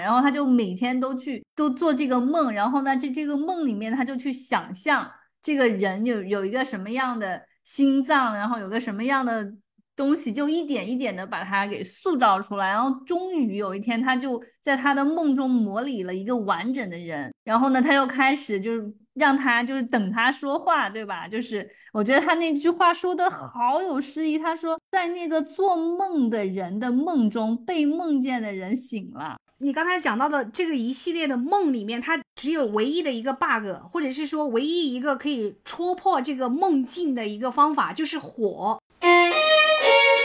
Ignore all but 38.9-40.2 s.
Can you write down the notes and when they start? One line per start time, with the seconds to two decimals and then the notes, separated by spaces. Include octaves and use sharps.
39.03 F4
39.33 D#5 D#6
39.80 A#4 C#5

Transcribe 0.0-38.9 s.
然后他就每天都去都做这个梦。然后呢，这这个梦里面他就去想象这个人有有一个什么样的心脏，然后有个什么样的。东西就一点一点的把它给塑造出来，然后终于有一天，他就在他的梦中模拟了一个完整的人。然后呢，他又开始就是让他就是等他说话，对吧？就是我觉得他那句话说的好有诗意。他说，在那个做梦的人的梦中，被梦见的人醒了。你刚才讲到的这个一系列的梦里面，它只有唯一的一个 bug，或者是说唯一一个可以戳破这个梦境的一个方法，就是火。